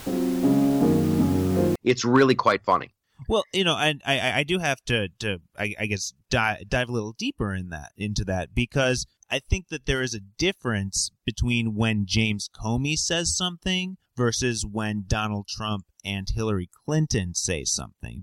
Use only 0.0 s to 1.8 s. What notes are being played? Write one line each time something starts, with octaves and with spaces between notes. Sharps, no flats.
F#3 C4 F4
C#3 G#3 C#4
F#2 D#3 A#3
F#2 C#3 F#3
D#3 A#3 F4 C5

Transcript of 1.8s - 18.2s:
It's really quite funny. Well, you know, I I, I do have to to I, I guess dive, dive a little deeper in that into that because I think that there is a difference between when James Comey says something versus when Donald Trump and Hillary Clinton say something.